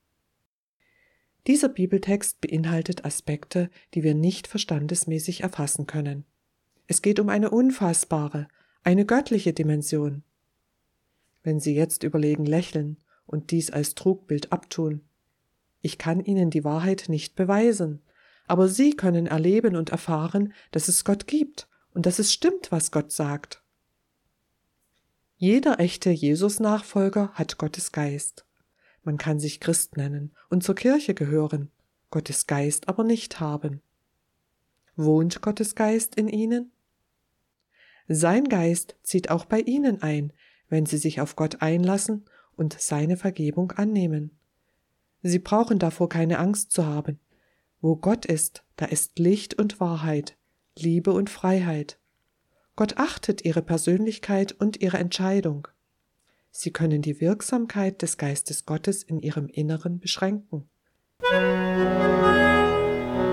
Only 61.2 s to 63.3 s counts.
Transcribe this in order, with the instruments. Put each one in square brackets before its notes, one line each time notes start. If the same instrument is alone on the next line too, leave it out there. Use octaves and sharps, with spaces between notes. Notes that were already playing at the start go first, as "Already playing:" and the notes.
[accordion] B4
F#3 C#5
E2 F#4
G#4
E2 G#4
B2
F#3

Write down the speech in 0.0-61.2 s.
Dieser Bibeltext beinhaltet Aspekte, die wir nicht verstandesmäßig erfassen können. Es geht um eine unfassbare, eine göttliche Dimension. Wenn Sie jetzt überlegen lächeln, und dies als Trugbild abtun. Ich kann Ihnen die Wahrheit nicht beweisen, aber Sie können erleben und erfahren, dass es Gott gibt und dass es stimmt, was Gott sagt. Jeder echte Jesus-Nachfolger hat Gottes Geist. Man kann sich Christ nennen und zur Kirche gehören, Gottes Geist aber nicht haben. Wohnt Gottes Geist in Ihnen? Sein Geist zieht auch bei Ihnen ein, wenn Sie sich auf Gott einlassen und seine Vergebung annehmen. Sie brauchen davor keine Angst zu haben. Wo Gott ist, da ist Licht und Wahrheit, Liebe und Freiheit. Gott achtet ihre Persönlichkeit und ihre Entscheidung. Sie können die Wirksamkeit des Geistes Gottes in ihrem Inneren beschränken.